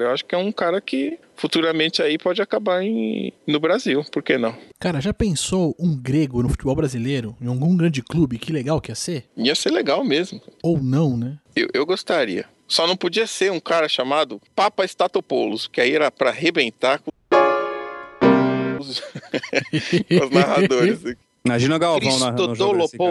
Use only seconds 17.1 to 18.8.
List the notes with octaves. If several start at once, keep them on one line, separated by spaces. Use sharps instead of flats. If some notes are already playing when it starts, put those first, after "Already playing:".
F4 G#4 C#5 D5 G#5 C#6
C3 G3 A#3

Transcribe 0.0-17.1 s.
Eu acho que é um cara que futuramente aí pode acabar em... no Brasil, por que não? Cara, já pensou um grego no futebol brasileiro, em algum grande clube? Que legal que ia ser? Ia ser legal mesmo. Ou não, né? Eu, eu gostaria. Só não podia ser um cara chamado Papa Statopoulos, que aí era pra arrebentar com